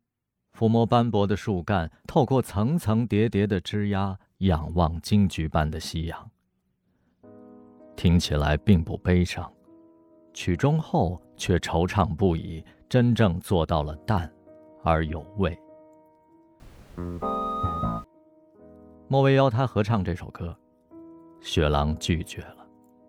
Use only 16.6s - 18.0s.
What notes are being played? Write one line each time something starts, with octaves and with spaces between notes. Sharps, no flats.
F2
G3 A3 C4 D#6
E2
A1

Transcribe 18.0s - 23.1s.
莫蔚邀他合唱这首歌，雪狼拒绝了，